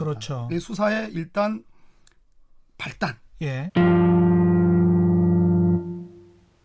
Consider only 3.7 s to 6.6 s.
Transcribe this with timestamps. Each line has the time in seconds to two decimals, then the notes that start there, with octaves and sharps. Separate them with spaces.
3.77 G2 F3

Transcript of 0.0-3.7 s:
그렇죠. 이 수사에 일단 발단, 예.